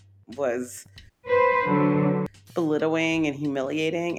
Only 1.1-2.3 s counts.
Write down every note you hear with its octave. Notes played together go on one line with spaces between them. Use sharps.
B4 C5
D3 F#3